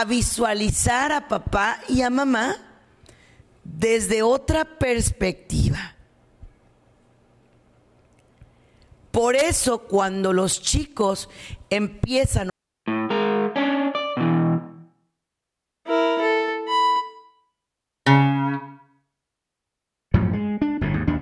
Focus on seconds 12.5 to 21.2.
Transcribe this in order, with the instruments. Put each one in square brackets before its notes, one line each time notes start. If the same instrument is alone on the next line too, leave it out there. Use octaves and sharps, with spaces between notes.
[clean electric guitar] A2
G#3 A#4
C#4 D4
D5
B2 E3
[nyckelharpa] E4 A#4
A4
B5
[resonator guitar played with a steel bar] C#3
[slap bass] F#2 A2 F3 F#3
G#3
D4
G1 F2 A2
D#2 G#2
D#2 D4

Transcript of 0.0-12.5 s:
visualizar a papá y a mamá desde otra perspectiva. Por eso cuando los chicos empiezan